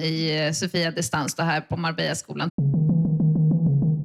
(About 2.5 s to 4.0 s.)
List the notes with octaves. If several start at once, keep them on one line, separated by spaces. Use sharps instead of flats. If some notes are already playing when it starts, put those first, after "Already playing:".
C#3
D#3
E3
D#3
D#3
D#3
E3
C#3
D#3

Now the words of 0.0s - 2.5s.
i eh, Sofia Distans då här på Marbella-skolan